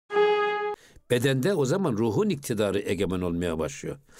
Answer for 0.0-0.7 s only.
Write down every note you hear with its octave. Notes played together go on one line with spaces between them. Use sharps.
G#4